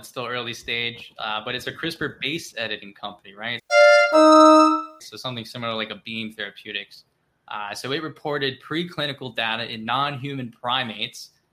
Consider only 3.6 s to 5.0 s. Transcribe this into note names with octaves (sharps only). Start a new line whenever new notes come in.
D5 F5
D#4 D#6 E6